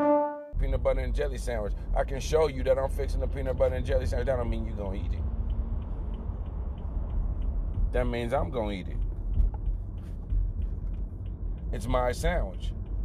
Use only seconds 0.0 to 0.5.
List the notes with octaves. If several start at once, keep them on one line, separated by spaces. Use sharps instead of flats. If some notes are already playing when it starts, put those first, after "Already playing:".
Already playing: D4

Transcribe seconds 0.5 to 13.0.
peanut butter and jelly sandwich. I can show you that I'm fixing a peanut butter and jelly sandwich. That don't mean you're gonna eat it. that means I'm gonna eat it. It's my sandwich.